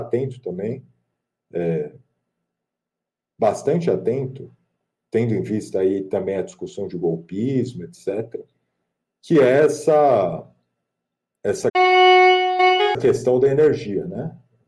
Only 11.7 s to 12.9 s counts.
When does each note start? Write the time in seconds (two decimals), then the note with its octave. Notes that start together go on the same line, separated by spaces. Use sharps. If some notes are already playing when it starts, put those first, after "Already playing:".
11.75 F#4
12.59 F#4
12.79 G#4